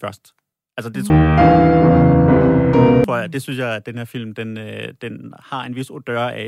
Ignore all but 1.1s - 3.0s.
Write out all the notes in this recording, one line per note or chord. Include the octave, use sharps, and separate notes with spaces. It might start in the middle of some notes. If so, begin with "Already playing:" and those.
Already playing: D#2 D#3 G5
A1 G2 E3 F5
F#1 E2 C#3 E3
C2 C3 E3 B4
C#2 B2 A#4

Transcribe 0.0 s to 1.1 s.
først. Altså det mm.